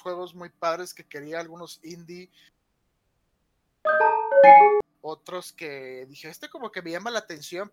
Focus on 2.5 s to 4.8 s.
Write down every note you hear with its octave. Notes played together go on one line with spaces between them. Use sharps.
D#5 D#6 G6
A4 A5 A#5
C#5
G#5 A6 C7 C#7
G#4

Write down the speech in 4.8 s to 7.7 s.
otros que dije, este como que me llama la atención,